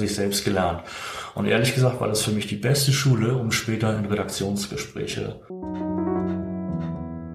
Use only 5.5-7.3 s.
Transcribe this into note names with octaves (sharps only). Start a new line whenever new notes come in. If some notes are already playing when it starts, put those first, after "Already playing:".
Already playing: F#3
F#2 D#4
D#4
F#2
E4
F#4
F#2 E4
F#2
E2
E2